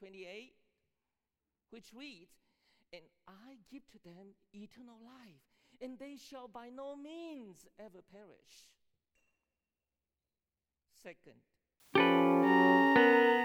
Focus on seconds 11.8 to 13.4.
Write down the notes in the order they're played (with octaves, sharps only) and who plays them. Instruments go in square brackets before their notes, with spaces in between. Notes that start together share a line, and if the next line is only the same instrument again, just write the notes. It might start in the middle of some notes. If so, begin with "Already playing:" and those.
[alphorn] F3 [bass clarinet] C#4 [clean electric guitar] G4 A4 B4
[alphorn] F#3 [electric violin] A#5
[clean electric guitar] B3 [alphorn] A#4